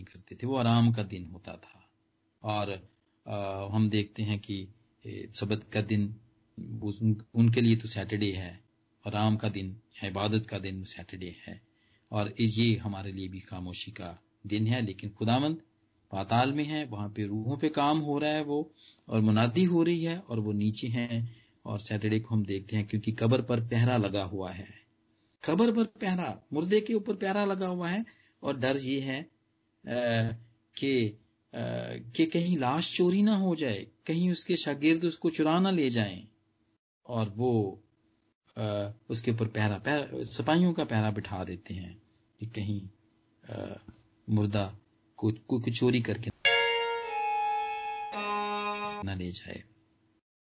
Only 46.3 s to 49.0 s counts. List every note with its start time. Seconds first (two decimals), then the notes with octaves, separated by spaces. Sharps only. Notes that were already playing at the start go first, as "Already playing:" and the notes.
46.45 A#4 C#5 F5
47.04 A4 G#5
48.13 G#3 D#6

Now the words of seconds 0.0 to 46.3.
करते थे, वो आराम का दिन होता था। और हम देखते हैं कि सबत का दिन उनके लिए तो सैटरडे है आराम का दिन, इबादत का दिन सैटरडे है, और ये हमारे लिए भी खामोशी का दिन है, लेकिन खुदामंद पाताल में है, वहाँ पे रूहों पे काम हो रहा है वो, और मुनादी हो रही है, और वो नीचे हैं, और सैटरडे को हम देखते हैं, क्योंकि कबर पर पहरा लगा हुआ है। कबर पर पहरा, मुर्दे के ऊपर पहरा लगा हुआ है, और डर ये है कि कि कहीं लाश चोरी ना हो जाए कहीं उसके शागिर्द उसको चुरा ना ले जाएँ और वो आ, उसके ऊपर पहरा, पहरा सिपाहियों का पहरा बिठा देते हैं कि कहीं आ, मुर्दा को, को, को चोरी करके